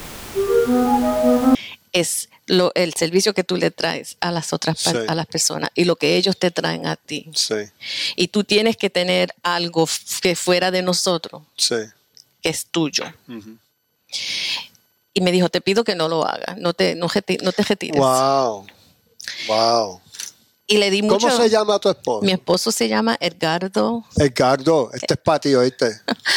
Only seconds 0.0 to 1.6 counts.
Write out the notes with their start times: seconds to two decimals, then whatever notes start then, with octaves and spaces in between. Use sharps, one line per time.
0.35 G4
0.48 A#4
0.66 B3
0.86 G#5
1.02 D#5
1.21 B3
1.41 C4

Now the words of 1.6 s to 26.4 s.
es lo, el servicio que tú le traes a las otras Sí. a las personas y lo que ellos te traen a ti. Sí. Y tú tienes que tener algo que fuera de nosotros, Sí. que es tuyo. Y me dijo, te pido que no lo hagas, no te, no, no te retires. Wow. Wow. Y le di mucho. ¿Cómo se llama tu esposo? Mi esposo se llama Edgardo, Edgardo, este es para ti, ¿oíste?